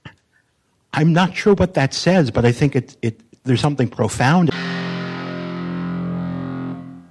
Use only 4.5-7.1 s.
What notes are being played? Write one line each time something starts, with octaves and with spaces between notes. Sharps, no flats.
F2 C3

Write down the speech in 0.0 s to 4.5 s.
I, am not sure what that says, but I think it, it there's something profound